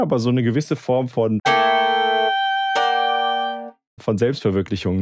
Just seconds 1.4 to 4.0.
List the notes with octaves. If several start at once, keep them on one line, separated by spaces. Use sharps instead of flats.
A3 A#3 E4 G5
A#3 D5 F#5